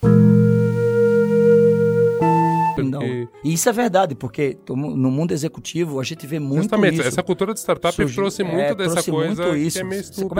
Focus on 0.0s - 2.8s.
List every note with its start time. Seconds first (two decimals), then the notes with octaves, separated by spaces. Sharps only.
0.03 A#2 E3 G#3 A#4
2.21 E3 E4 A5